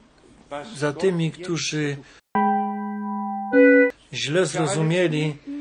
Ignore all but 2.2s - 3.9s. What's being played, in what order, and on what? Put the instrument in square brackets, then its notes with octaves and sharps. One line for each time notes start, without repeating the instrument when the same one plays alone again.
[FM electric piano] G#3 G5 B5
[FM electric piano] C#4 [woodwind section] B4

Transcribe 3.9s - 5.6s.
źle zrozumieli